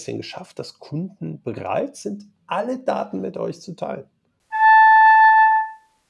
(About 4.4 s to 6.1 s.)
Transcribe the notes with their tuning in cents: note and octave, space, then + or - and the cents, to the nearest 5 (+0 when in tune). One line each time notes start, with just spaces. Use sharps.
A5 -5